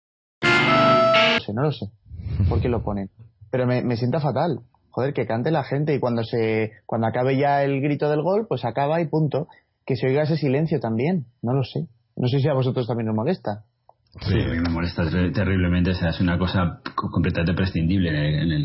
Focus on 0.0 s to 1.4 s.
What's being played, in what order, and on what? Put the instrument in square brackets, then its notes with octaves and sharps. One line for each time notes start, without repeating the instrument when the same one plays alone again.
[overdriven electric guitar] D2 B2 [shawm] F4
[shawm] E5
[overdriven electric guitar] A#3 A4